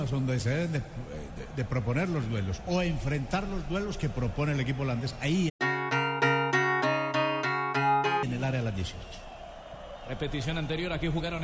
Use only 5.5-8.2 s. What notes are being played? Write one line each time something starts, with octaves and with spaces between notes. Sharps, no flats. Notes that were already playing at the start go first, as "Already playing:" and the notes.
C#3 F#4
C#3 A#4
C#3 A#4
C#3 F#4
C#3 D#4
C#3 D#4
C#3 F#4
C#3 G#4
F3 G#4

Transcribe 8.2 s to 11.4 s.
en el área de las 18. Repetición anterior, aquí jugaron